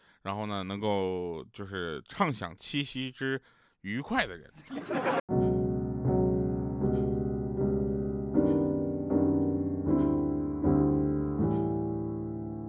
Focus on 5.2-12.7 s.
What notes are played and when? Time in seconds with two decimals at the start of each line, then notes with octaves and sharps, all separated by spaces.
5.29 C#2 B2 F#3
6.05 C#2 B2 F#3
6.81 C#2 B2 G3
7.57 C#2 B2 G3
8.33 F#2 D#3 G3 B3 D4
9.10 F#2 D#3 G3 B3 D4
9.86 D2 D3 G3 C4 E4
10.62 D2 D3 G3 C4 E4
11.39 A2 E3 G3